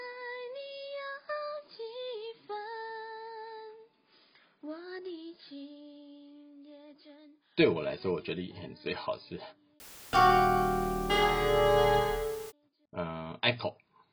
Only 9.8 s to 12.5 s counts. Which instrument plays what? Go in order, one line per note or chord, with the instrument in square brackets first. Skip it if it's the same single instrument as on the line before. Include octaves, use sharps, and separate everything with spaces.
[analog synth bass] D#1 [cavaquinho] F#4 G4 F5
[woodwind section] D3 [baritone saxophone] G#4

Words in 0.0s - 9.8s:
你有几分，我的情也真。对我来说，我觉得很最好是，